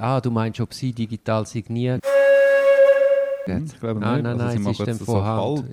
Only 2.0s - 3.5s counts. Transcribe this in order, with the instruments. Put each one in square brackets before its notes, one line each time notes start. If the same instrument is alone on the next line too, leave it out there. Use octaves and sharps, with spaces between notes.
[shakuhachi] C#5